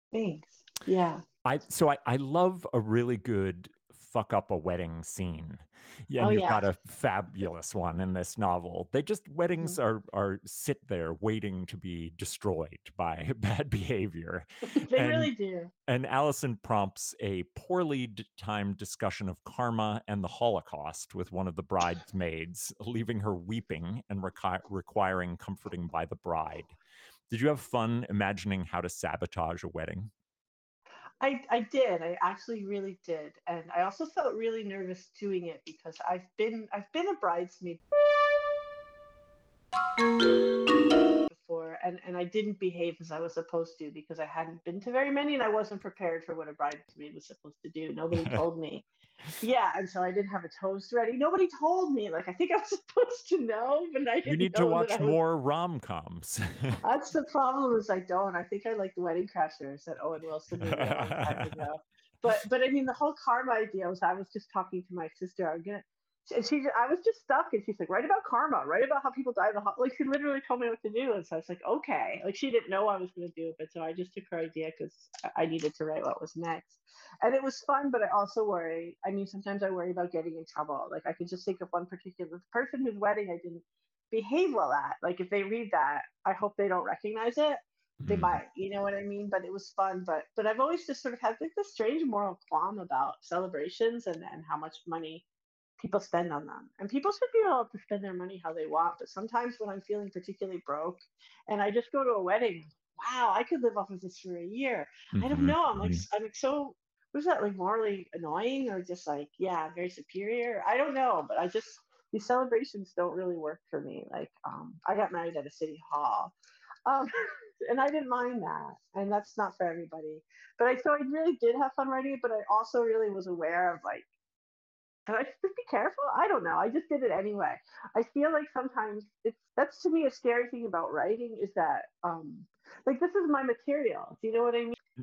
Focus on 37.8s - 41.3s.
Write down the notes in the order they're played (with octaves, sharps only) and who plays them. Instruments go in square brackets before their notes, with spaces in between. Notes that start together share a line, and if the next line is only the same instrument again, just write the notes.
[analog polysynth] D5
[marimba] F#5 C6 C#6 E6 F6
A#3 A#4 C#6 G#6
F4 G4 A4 B4
D4 D#4 F#4 B4 C#6 A#6
E4 F4 A#4 D#5 E5 F#5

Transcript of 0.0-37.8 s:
Thanks. Yeah. I so i i love a really good fuck up a wedding scene. Yeah, oh, you've yeah. got a fabulous one in this novel. They just weddings mm-hmm. are are sit there waiting to be destroyed by bad behavior. they and, really do. And Allison prompts a poorly timed discussion of karma and the Holocaust with one of the bridesmaids, leaving her weeping and requ- requiring comforting by the bride. Did you have fun imagining how to sabotage a wedding? I, I did. I actually really did. And I also felt really nervous doing it because I've been I've been a bridesmaid